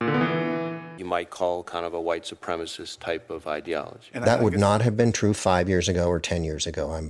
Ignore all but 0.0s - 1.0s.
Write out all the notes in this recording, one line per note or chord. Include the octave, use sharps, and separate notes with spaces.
A#2
D3
B3
E3